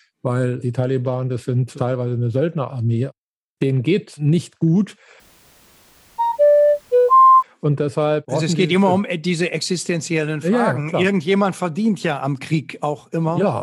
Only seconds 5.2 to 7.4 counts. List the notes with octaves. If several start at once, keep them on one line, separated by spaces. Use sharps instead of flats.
A#5
D5
B4
C6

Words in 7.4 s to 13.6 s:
Und deshalb. Also es geht immer um diese existenziellen Fragen. Ja, Irgendjemand verdient ja am Krieg auch immer ja.